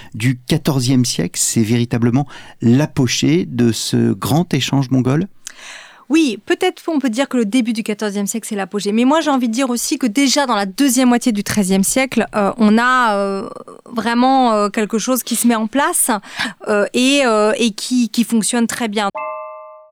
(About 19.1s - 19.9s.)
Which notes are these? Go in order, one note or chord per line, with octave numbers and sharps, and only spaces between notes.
D#5 A5 C6 D6 C7 E7